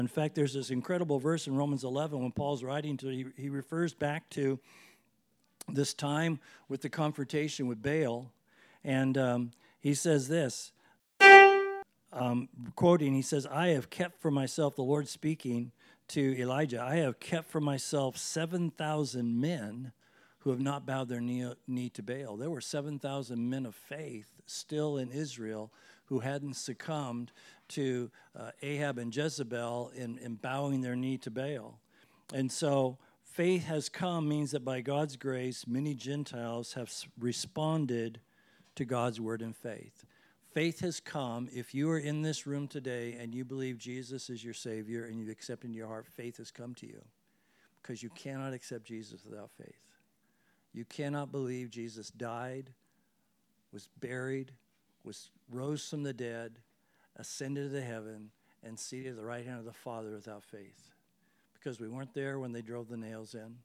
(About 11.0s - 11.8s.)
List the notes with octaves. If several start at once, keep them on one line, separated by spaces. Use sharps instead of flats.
G4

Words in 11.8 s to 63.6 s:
um, quoting, he says, I have kept for myself, the Lord speaking to Elijah, I have kept for myself 7,000 men who have not bowed their knee, to Baal. There were 7,000 men of faith still in Israel who hadn't succumbed to uh, Ahab and Jezebel in, in bowing their knee to Baal. And so faith has come means that by God's grace, many Gentiles have responded to God's word in faith. Faith has come. If you are in this room today and you believe Jesus is your Savior and you've accepted in your heart, faith has come to you because you cannot accept Jesus without faith. You cannot believe Jesus died, was buried, was rose from the dead, ascended to heaven, and seated at the right hand of the Father without faith. Because we weren't there when they drove the nails in.